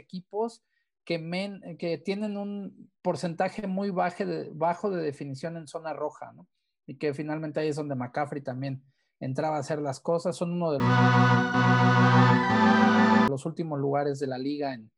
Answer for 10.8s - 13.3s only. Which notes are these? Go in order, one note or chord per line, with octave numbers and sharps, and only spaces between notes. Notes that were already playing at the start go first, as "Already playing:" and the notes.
Already playing: B2 F#3 B3
F#5
B2 F#3 B3
G5
A5
B5
G5
A2 G3 B3 A5
G5
F#5
A5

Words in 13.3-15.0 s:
los últimos lugares de la liga